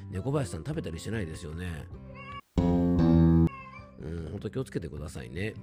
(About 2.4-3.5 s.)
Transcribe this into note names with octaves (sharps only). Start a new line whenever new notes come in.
F2
E2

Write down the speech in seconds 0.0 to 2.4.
猫林さん食べたりしてないですよね。